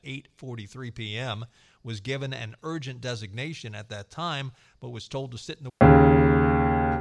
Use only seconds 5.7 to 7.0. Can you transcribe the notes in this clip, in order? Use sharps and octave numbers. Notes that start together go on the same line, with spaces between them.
D#2 C#3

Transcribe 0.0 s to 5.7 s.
8:43 p.m., was given an urgent designation at that time, but was told to sit in the